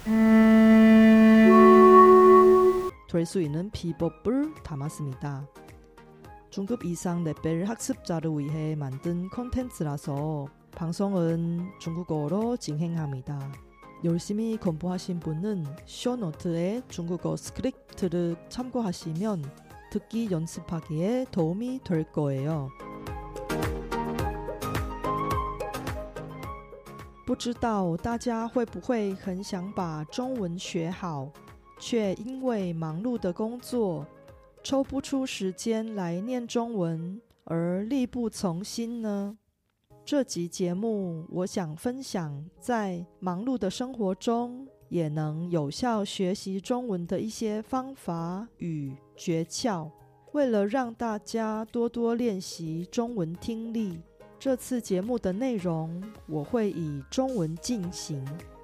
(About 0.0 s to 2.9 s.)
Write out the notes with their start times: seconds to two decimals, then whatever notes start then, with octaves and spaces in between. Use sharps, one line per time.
0.10 A3
1.45 F#4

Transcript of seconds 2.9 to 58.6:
될 수 있는 비법을 담았습니다. 중급 이상 레벨 학습자를 위해 만든 콘텐츠라서 방송은 중국어로 진행합니다. 열심히 공부하신 분은 쇼노트에 중국어 스크립트를 참고하시면 듣기 연습하기에 도움이 될 거예요. 不知道大家会不会很想把中文学好，却因为忙碌的工作，抽不出时间来念中文而力不从心呢？这集节目，我想分享在忙碌的生活中也能有效学习中文的一些方法与诀窍。为了让大家多多练习中文听力。这次节目的内容我会以中文进行，